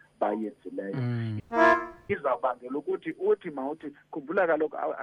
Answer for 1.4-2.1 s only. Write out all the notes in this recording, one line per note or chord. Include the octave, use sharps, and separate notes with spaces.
A#3 E4 F4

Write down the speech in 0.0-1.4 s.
Bayenzileyo Mm.